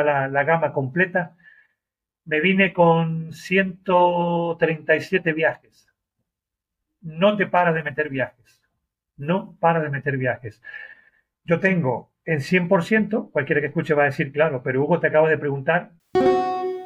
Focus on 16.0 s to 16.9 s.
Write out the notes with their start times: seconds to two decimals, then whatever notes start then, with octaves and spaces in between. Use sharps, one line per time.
16.15 F#4
16.20 C4
16.26 F#4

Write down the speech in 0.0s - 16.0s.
la, gama completa. me vine con 137 viajes. No te para de meter viajes. No para de meter viajes. Yo tengo en 100%, cualquiera que escuche va a decir, claro, pero Hugo te acaba de preguntar